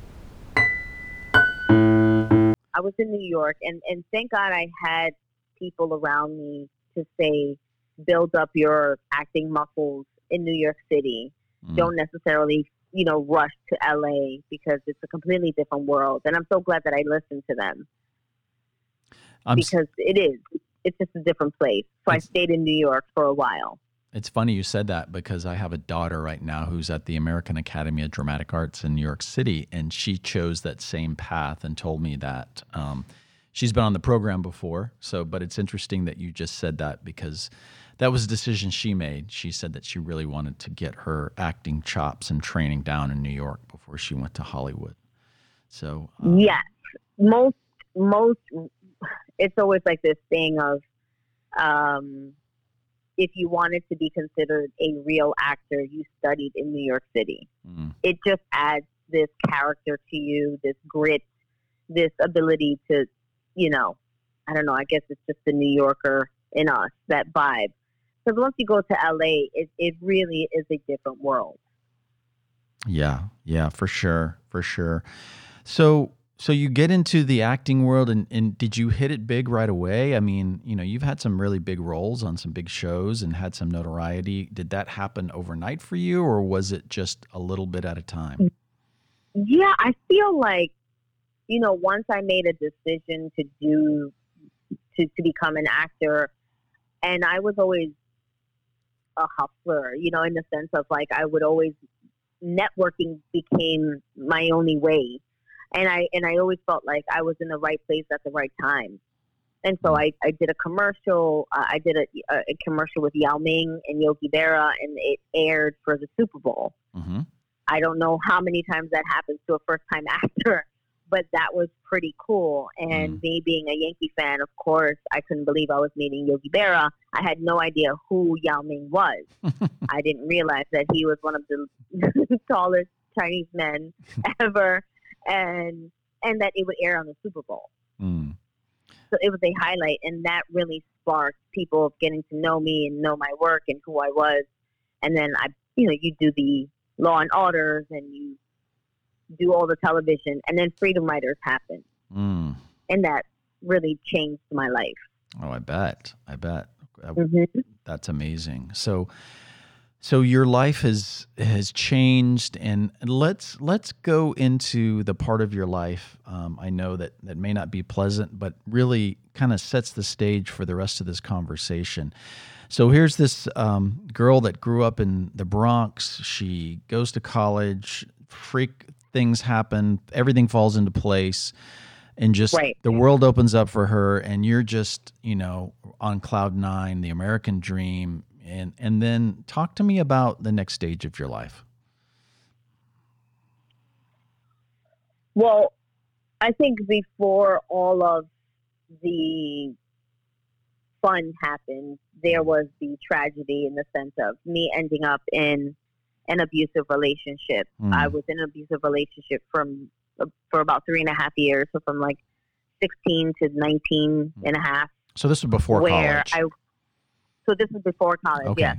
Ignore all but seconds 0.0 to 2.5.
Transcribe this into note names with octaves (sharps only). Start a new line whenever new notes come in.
B6
F#6
A2
A2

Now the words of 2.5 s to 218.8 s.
I was in New York, and and thank God I had people around me to say, build up your acting muscles in New York City. Mm. Don't necessarily, you know, rush to LA because it's a completely different world. And I'm so glad that I listened to them I'm s- because it is. It's just a different place. So I stayed in New York for a while. It's funny you said that because I have a daughter right now who's at the American Academy of Dramatic Arts in New York City, and she chose that same path and told me that um, she's been on the program before. So, but it's interesting that you just said that because that was a decision she made. She said that she really wanted to get her acting chops and training down in New York before she went to Hollywood. So, um, Yes, most most. It's always like this thing of, um, if you wanted to be considered a real actor, you studied in New York City. mm, It just adds this character to you, this grit, this ability to, you know, I don't know. I guess it's just the New Yorker in us that vibe. Because once you go to LA, it it really is a different world. Yeah, yeah, for sure, for sure. So, so you get into the acting world, and, and did you hit it big right away? I mean, you know, you've had some really big roles on some big shows and had some notoriety. Did that happen overnight for you, or was it just a little bit at a time? Yeah, I feel like, you know, once I made a decision to do, to, to become an actor, and I was always a hustler, you know, in the sense of like I would always, networking became my only way. And I, and I always felt like I was in the right place at the right time. And so I, I did a commercial. Uh, I did a, a, a commercial with Yao Ming and Yogi Berra, and it aired for the Super Bowl. hmm I don't know how many times that happens to a first time actor, but that was pretty cool. And Mm. me being a Yankee fan, of course, I couldn't believe I was meeting Yogi Berra. I had no idea who Yao Ming was. I didn't realize that he was one of the tallest Chinese men ever, and and that it would air on the Super Bowl. Mm. So it was a highlight, and that really sparked people getting to know me and know my work and who I was. And then I, you know, you do the Law and Orders, and you do all the television, and then Freedom Writers happened, Mm. and that really changed my life. Oh, I bet. I bet. Uh, hmm That's amazing. So, so your life has has changed, and let's let's go into the part of your life. Um, I know that that may not be pleasant, but really kind of sets the stage for the rest of this conversation. So here's this um, girl that grew up in the Bronx. She goes to college. Freak things happen. Everything falls into place and just Right. the world opens up for her and you're just you know on cloud nine the american dream and and then talk to me about the next stage of your life Well, I think before all of the fun happened, there was the tragedy in the sense of me ending up in an abusive relationship. Mm. I was in an abusive relationship from for about three and a half years, so from like 16 to 19 and a half, so this was before where college I. So this was before college, Okay, yeah.